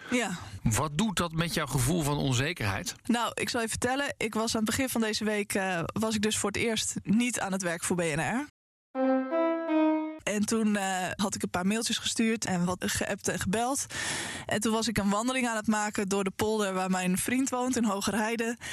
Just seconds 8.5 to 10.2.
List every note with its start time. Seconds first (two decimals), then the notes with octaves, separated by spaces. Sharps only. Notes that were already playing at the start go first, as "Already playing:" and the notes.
8.95 C4
9.31 E4
9.68 D#4